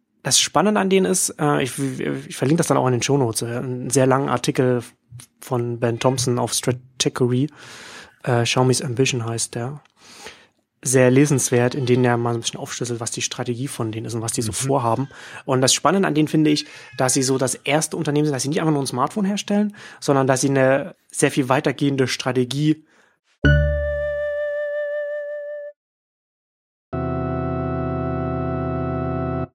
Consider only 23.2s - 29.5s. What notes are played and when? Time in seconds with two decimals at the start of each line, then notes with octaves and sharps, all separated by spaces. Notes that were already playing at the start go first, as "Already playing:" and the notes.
23.44 D2 D5 F#6
26.93 E2 C3 F#4 E5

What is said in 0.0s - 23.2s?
das Spannende an denen ist, äh, ich, ich verlinke das dann auch in den Shownotes, äh, einen sehr langen Artikel von Ben Thompson auf Stratechery, äh, Xiaomi's Ambition heißt der. Sehr lesenswert, in denen er mal ein bisschen aufschlüsselt, was die Strategie von denen ist und was die so mhm. vorhaben. Und das Spannende an denen finde ich, dass sie so das erste Unternehmen sind, dass sie nicht einfach nur ein Smartphone herstellen, sondern dass sie eine sehr viel weitergehende Strategie